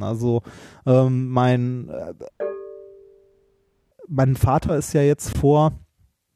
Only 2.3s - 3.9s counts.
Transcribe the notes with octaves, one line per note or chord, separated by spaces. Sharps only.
G4 A4 D5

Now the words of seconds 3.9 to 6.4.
mein Vater ist ja jetzt vor,